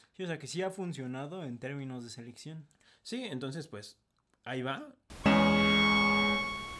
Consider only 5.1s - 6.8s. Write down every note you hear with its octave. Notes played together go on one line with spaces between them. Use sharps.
E2 G#3 C#4 C#6 E7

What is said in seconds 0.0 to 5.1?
Sí, o sea que sí ha funcionado en términos de selección. Sí, entonces pues ahí va.